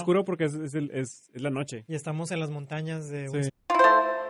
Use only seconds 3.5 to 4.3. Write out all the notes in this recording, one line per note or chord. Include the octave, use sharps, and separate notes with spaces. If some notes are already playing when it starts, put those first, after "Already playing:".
A3 E4 F4 C5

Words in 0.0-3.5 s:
oscuro porque es, es, el- es- es la noche. Y estamos en las montañas de un Sí.